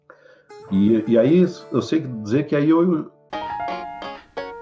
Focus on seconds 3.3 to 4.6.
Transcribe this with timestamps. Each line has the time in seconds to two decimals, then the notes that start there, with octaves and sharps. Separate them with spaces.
3.33 G#3 D#4 A#4 D#5 G#5
3.41 A#5
3.50 G#5
3.60 F5
3.68 F#3 A#3 F4
4.02 G#3 C#4 G#4
4.37 C#4 F#4 A#4 C#5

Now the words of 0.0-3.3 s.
E, e aí eu sei dizer que aí eu, eu